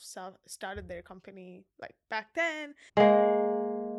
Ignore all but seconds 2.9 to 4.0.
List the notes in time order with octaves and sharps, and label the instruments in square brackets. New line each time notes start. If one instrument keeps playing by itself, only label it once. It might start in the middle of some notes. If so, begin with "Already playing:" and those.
[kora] G#3 A#3